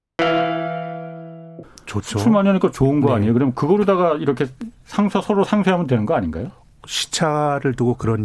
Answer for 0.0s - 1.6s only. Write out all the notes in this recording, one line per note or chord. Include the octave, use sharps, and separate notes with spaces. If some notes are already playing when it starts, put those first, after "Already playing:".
E3 F5